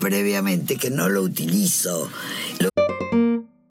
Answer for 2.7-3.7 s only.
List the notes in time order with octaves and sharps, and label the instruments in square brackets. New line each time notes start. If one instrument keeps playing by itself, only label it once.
[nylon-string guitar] D5
C5
C5
A#3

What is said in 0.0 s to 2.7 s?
previamente que no lo utilizo. Lo